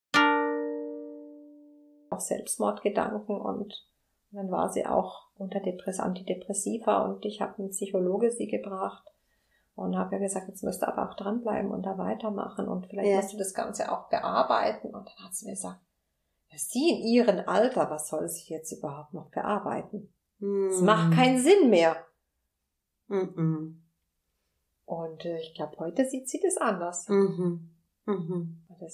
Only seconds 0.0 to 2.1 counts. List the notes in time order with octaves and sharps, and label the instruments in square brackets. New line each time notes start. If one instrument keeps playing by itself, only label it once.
[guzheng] D4 A#4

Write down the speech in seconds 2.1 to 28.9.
auch Selbstmordgedanken und dann war sie auch unter Depress Antidepressiva und ich habe einen Psychologe sie gebracht und habe ja gesagt, jetzt müsst ihr aber auch dranbleiben und da weitermachen und vielleicht ja. musst du das Ganze auch bearbeiten. Und dann hat sie mir gesagt, Sie in ihrem Alter, was soll sie jetzt überhaupt noch bearbeiten? Es mm. macht keinen Sinn mehr. Mm -mm. Und äh, ich glaube, heute sieht sie das anders. -hmm. -hmm. Das